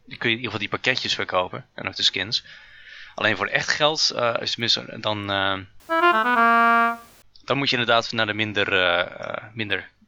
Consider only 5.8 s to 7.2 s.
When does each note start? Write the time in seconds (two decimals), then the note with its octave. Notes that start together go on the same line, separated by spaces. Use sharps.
5.90 E4
6.01 F4
6.13 A3
6.24 B3
6.36 A#3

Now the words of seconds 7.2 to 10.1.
dan moet je inderdaad naar de minder, eh, eh, minder,